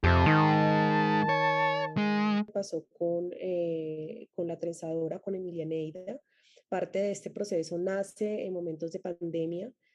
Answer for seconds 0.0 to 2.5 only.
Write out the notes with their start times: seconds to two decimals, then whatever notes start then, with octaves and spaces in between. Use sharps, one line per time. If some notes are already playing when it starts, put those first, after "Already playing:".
0.04 F2 C4 G4 A5
0.26 D#3 G#3 D#4
1.29 C#5
1.97 G#3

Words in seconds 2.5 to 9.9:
pasó con, eh, con la trenzadora, con Emilia Neida. Parte de este proceso nace en momentos de pandemia,